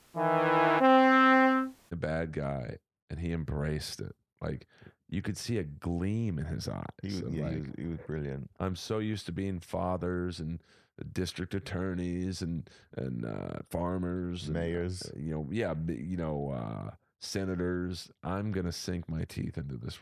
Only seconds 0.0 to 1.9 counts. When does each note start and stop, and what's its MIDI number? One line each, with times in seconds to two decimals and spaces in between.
0.16 0.79 51
0.16 0.79 52
0.81 1.65 60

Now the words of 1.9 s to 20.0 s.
a bad guy, and he embraced it. Like you could see a gleam in his eyes. He was, and, yeah, he, was, he was brilliant. I'm so used to being fathers and district attorneys and and uh, farmers, and, Mayors. uh, you know, yeah, you know, uh, senators. I'm gonna sink my teeth into this